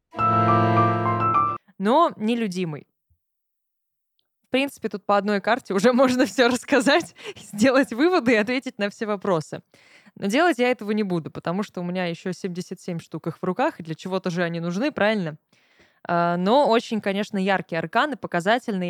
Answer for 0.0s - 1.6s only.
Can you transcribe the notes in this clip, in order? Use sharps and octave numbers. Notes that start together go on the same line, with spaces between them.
A2 F3 A#3 E4 E6
E6
D6
D6
C6
E6
D6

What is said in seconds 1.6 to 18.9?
но нелюдимый. В принципе, тут по одной карте уже можно все рассказать, сделать выводы и ответить на все вопросы. Но делать я этого не буду, потому что у меня еще 77 штук их в руках, и для чего-то же они нужны, правильно? А, но очень, конечно, яркий аркан и показательный,